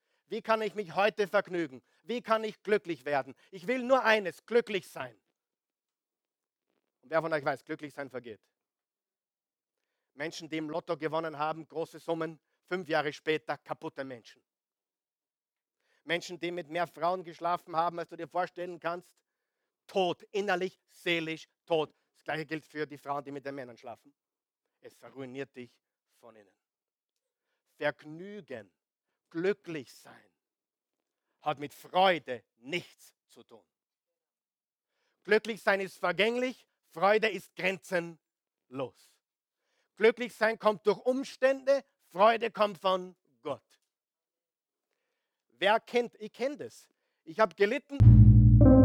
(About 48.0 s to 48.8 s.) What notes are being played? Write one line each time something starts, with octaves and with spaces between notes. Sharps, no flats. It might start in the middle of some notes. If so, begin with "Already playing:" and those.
Already playing: A#1 G#2
D4
C4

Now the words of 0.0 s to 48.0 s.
Wie kann ich mich heute vergnügen? Wie kann ich glücklich werden? Ich will nur eines, glücklich sein. Und wer von euch weiß, glücklich sein vergeht. Menschen, die im Lotto gewonnen haben, große Summen, fünf Jahre später kaputte Menschen. Menschen, die mit mehr Frauen geschlafen haben, als du dir vorstellen kannst, tot, innerlich, seelisch tot. Das gleiche gilt für die Frauen, die mit den Männern schlafen. Es ruiniert dich von innen. Vergnügen, glücklich sein, hat mit Freude nichts zu tun. Glücklich sein ist vergänglich, Freude ist grenzenlos. Glücklich sein kommt durch Umstände, Freude kommt von Gott. Wer kennt, ich kenne das. Ich habe gelitten